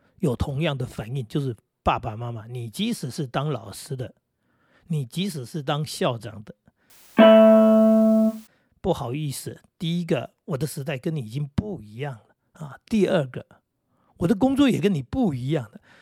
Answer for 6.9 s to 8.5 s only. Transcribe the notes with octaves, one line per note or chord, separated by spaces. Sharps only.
A3 E5 B5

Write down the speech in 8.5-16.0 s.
不好意思，第一个，我的时代跟你已经不一样了啊。第二个，我的工作也跟你不一样了，